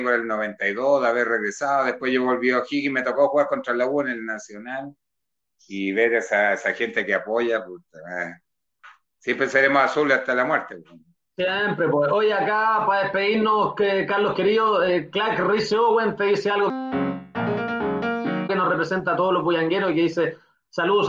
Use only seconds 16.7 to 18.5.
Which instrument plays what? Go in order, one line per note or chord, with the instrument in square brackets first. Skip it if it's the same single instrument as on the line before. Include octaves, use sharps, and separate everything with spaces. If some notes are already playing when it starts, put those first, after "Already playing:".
Already playing: [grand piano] C4
C#2 C#3 F#3
C2 A#2 F3 A#3
G#3
A#3
A#3
D#2 C#3 F#3 G#3
A#3
D#3 F#3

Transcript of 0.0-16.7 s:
por el 92 de haber regresado, después yo volví a Higgins, me tocó jugar contra la U en el Nacional y ver a esa, esa gente que apoya, siempre seremos azules hasta la muerte. Siempre, pues. Hoy acá, para despedirnos, que, Carlos querido, eh, Clark Rice Owen te dice algo